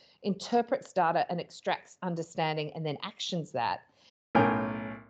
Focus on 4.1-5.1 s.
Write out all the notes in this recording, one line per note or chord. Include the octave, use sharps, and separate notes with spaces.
B1 A2 C#4 A#4 G5 G#5